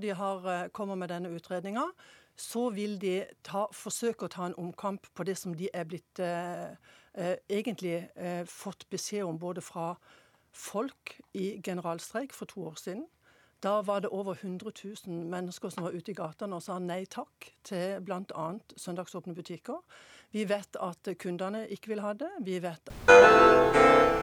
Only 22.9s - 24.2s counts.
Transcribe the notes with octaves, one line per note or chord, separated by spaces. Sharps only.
G2 A#2 F4 B4
C3 E3 A3 F4 A4
D3 E3 A#3 C4 A4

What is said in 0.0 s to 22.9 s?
de har, eh, kommer med denne utredninga, så vil de ta, forsøke å ta en omkamp på det som de er blitt eh, eh, egentlig eh, fått beskjed om både fra folk i generalstreik for to år siden. Da var det over 100 000 mennesker som var ute i gatene og sa nei takk til bl.a. søndagsåpne butikker. Vi vet at kundene ikke vil ha det, vi vet